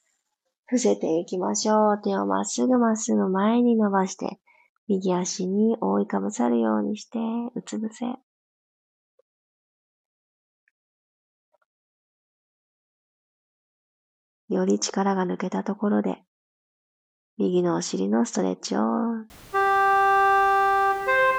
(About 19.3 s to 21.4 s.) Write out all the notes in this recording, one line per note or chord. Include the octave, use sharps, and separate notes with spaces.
G4
C5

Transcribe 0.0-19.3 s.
伏せていきましょう。手をまっすぐまっすぐ前に伸ばして、右足に覆いかぶさるようにして、うつ伏せ。より力が抜けたところで、右のお尻のストレッチを